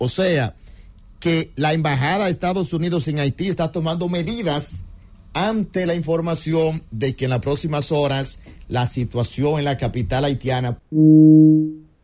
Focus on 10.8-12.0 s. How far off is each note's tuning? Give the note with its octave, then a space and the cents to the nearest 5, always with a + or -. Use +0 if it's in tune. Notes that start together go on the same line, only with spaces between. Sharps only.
D#3 +0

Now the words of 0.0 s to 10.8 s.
O sea, que la Embajada de Estados Unidos en Haití está tomando medidas ante la información de que en las próximas horas la situación en la capital haitiana